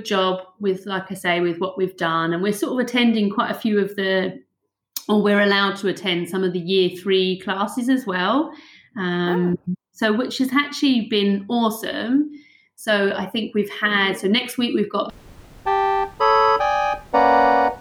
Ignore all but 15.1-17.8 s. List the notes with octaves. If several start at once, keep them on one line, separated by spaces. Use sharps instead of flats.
G4 G5 A5
A4 C#5 B5 D#6
D5 G5 G#5 D#6
A#3 C#4 B4 D5 F#5 A#5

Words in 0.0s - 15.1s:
job with, like I say, with what we've done, and we're sort of attending quite a few of the, or we're allowed to attend some of the year three classes as well. Um, oh. So which has actually been awesome. So I think we've had, so next week we've got